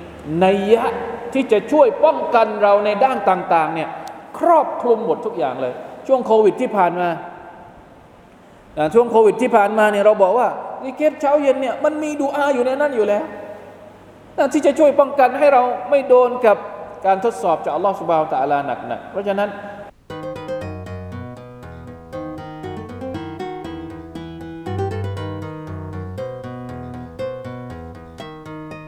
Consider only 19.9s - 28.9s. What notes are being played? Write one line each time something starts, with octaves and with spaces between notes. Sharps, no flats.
D#3 B4
C5
D#3 B4
C5
F#2 D#5
F#2 D#5
B2
B2
E2
E2
D#3 C5
D#3
F#2 F#4
A3
F#2 B3
C4
D#3 E4
D#3 F#4
E2 E4
E2
E3 E4
E3
G2 F#4
G4
G2 A4
B4
D#3 B4
D#3
F#2
F#2
B2 C5
B2
E2
E2
B2 C5
B2
E2
E2
D#3 E5
D#3
D#5